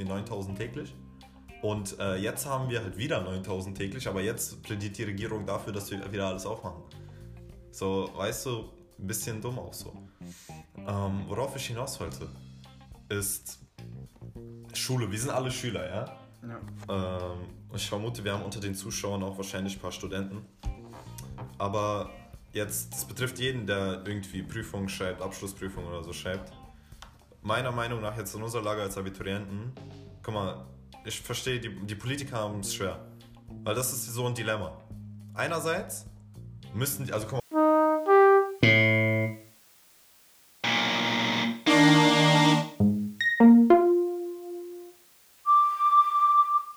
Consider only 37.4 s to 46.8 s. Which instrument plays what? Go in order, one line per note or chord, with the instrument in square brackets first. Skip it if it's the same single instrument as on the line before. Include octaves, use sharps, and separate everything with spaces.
[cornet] D#4
G4
[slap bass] A2
[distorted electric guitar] B1 A#2
[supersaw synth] D#3 D4 [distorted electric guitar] A#3
[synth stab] G#2
A#6
A#3
F4
[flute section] D6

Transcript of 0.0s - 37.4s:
9000 täglich. Und äh, jetzt haben wir halt wieder 9000 täglich, aber jetzt plädiert die Regierung dafür, dass wir wieder alles aufmachen. So, weißt du, ein bisschen dumm auch so. Ähm, worauf ich hinaus wollte, ist Schule. Wir sind alle Schüler, ja? ja. Ähm, ich vermute, wir haben unter den Zuschauern auch wahrscheinlich ein paar Studenten. Aber jetzt, das betrifft jeden, der irgendwie Prüfungen schreibt, Abschlussprüfungen oder so schreibt. Meiner Meinung nach jetzt in unserer Lage als Abiturienten, guck mal, ich verstehe, die, die Politiker haben es schwer. Weil das ist so ein Dilemma. Einerseits müssten die, also guck